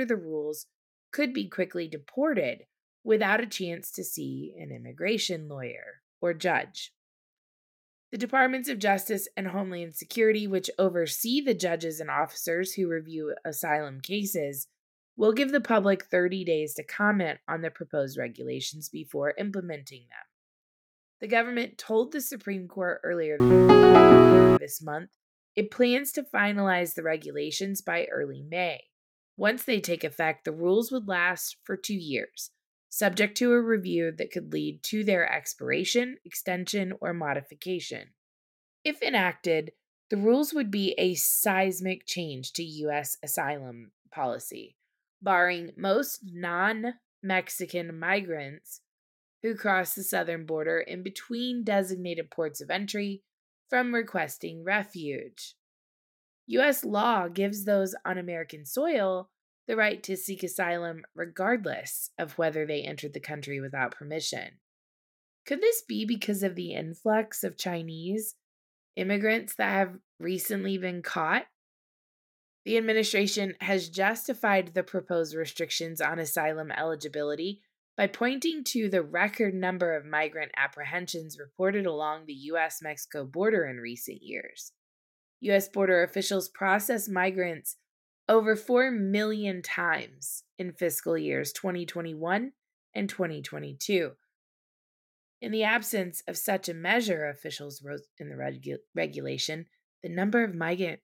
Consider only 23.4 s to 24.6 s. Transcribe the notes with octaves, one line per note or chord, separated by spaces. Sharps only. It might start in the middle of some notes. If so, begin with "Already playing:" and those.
Already playing: B2
F#3
B2 G#4
F#4
F#3 E4 G#4
B2
F#3